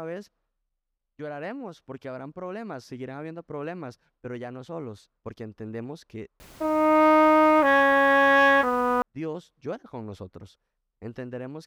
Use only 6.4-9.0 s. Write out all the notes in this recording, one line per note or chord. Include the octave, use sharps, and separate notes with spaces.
D#4
C#4
B3